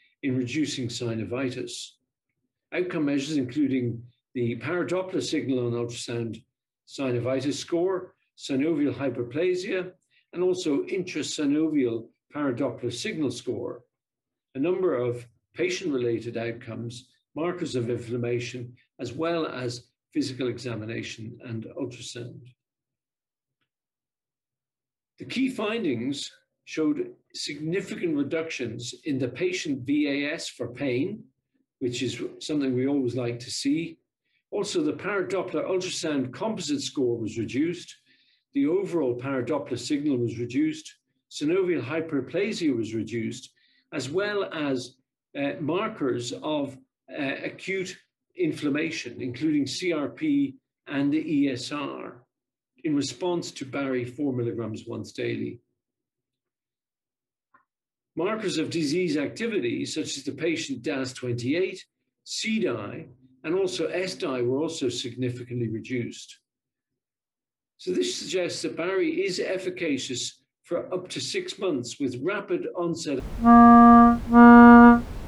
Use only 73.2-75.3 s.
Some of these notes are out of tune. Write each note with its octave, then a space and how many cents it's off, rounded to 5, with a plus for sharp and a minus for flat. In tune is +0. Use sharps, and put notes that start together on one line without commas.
A#3 +20
A#3 +35